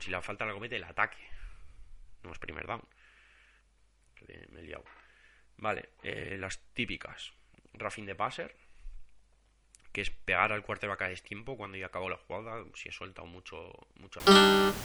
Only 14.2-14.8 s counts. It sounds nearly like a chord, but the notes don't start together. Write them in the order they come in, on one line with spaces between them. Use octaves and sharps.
G3 D#4 D4